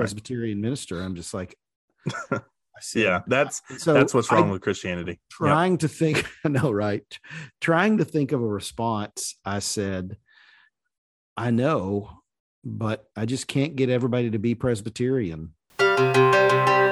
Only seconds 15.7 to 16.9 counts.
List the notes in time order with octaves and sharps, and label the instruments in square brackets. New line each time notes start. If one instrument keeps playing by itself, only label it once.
[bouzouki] G3 F5
C3
C3
G3
C3
G3